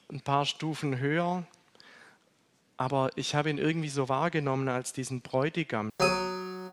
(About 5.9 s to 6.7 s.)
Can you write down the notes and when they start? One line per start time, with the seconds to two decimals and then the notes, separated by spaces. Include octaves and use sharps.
6.00 F#3 D#6